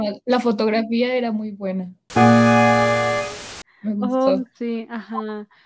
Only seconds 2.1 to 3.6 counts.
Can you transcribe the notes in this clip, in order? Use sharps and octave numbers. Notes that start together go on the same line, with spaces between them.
A#2 G#4 D5 F#5 G#5